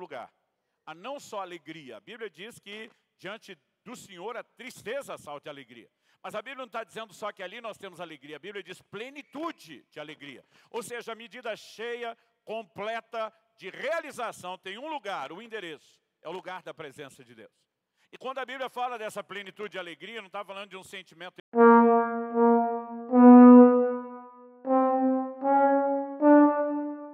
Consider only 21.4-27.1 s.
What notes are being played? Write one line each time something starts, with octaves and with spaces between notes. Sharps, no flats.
A#3
A#3
B3
C4
C#4
D4